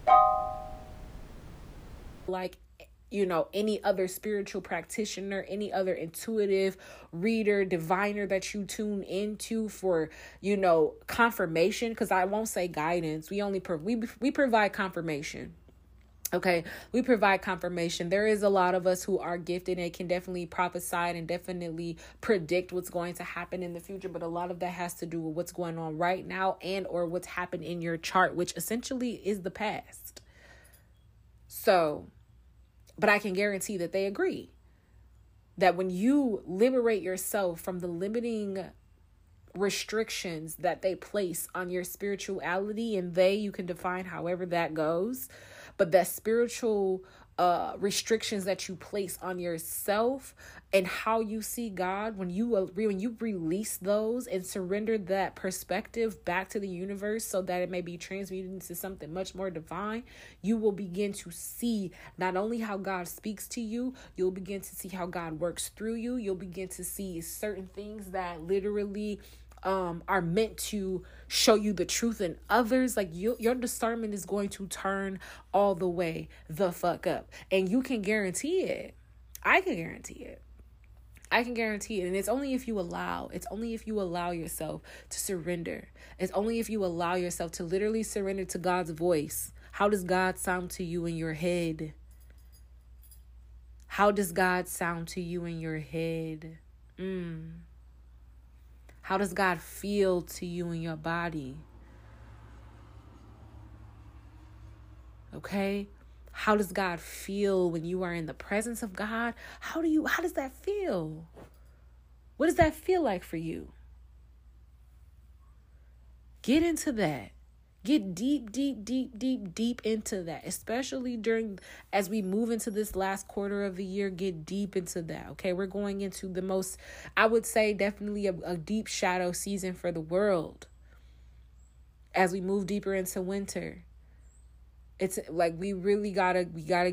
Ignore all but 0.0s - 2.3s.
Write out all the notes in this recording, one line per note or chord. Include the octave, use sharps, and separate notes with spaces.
D#5 F#5 G5 C6 D#6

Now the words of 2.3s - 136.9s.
like you know, any other spiritual practitioner, any other intuitive reader, diviner that you tune into for, you know, confirmation because I won't say guidance. We only pro- we we provide confirmation. Okay, we provide confirmation. There is a lot of us who are gifted and can definitely prophesy and definitely predict what's going to happen in the future, but a lot of that has to do with what's going on right now and or what's happened in your chart, which essentially is the past. So, but I can guarantee that they agree that when you liberate yourself from the limiting restrictions that they place on your spirituality, and they, you can define however that goes, but that spiritual uh restrictions that you place on yourself and how you see God when you when you release those and surrender that perspective back to the universe so that it may be transmuted into something much more divine you will begin to see not only how God speaks to you you'll begin to see how God works through you. You'll begin to see certain things that literally um, are meant to show you the truth in others, like you, your discernment is going to turn all the way the fuck up. And you can guarantee it. I can guarantee it. I can guarantee it. And it's only if you allow, it's only if you allow yourself to surrender. It's only if you allow yourself to literally surrender to God's voice. How does God sound to you in your head? How does God sound to you in your head? Mm. How does God feel to you in your body? Okay? How does God feel when you are in the presence of God? How do you how does that feel? What does that feel like for you? Get into that. Get deep, deep, deep, deep, deep into that, especially during as we move into this last quarter of the year. Get deep into that. Okay, we're going into the most, I would say, definitely a, a deep shadow season for the world as we move deeper into winter. It's like we really gotta we gotta